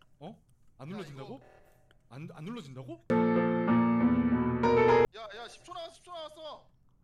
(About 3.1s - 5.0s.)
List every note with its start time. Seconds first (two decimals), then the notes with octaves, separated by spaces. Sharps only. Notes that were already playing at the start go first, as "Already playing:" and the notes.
Already playing: A#2 F3 A4
3.36 F3
3.68 A#2
4.00 E2
4.32 B2
4.63 B2 A#4
4.77 A4
4.88 G#4 A#4